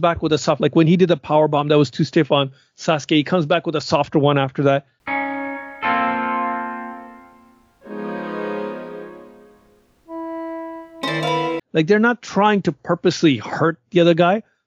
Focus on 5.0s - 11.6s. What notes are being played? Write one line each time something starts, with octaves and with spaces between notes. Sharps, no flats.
C#4 D#4
A#3 C4 F4 A4
F3 G#3 B3 D#4 C5 C#5
E4
D#3 C#4 E4 C5 D5
B3 E4 F5 B5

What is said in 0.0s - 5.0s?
back with a soft. Like when he did the power bomb that was too stiff on Sasuke, he comes back with a softer one after that.